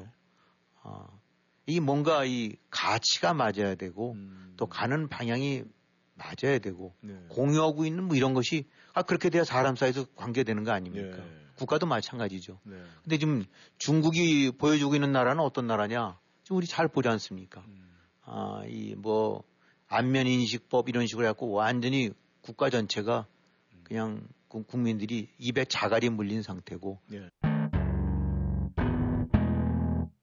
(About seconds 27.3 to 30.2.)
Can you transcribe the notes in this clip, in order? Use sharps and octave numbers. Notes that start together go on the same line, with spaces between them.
D#3 A3
C#2 F#2
D1 G#1 E2 B3
E2 B2 G#3 A3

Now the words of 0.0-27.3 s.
네 아, 이 뭔가 이 가치가 맞아야 되고 음. 또 가는 방향이 맞아야 되고 네. 공유하고 있는 뭐 이런 것이 아 그렇게 돼야 사람 사이에서 관계되는 거 아닙니까? 네. 국가도 마찬가지죠. 네. 근데 지금 중국이 보여주고 있는 나라는 어떤 나라냐? 지금 우리 잘 보지 않습니까? 음. 아, 이 뭐 안면 인식법 이런 식으로 해갖고 완전히 국가 전체가 음. 그냥 국민들이 입에 자갈이 물린 상태고 네.